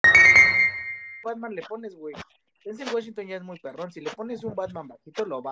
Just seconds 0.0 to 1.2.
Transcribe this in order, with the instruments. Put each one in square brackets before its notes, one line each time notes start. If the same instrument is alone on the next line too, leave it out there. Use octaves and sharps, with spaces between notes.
[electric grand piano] A#6
C#7
C7
C7